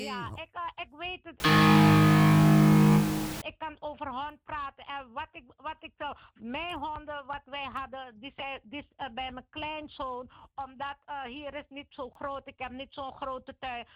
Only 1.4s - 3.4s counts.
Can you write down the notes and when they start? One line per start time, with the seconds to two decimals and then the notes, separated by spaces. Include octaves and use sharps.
1.45 G#2 D#3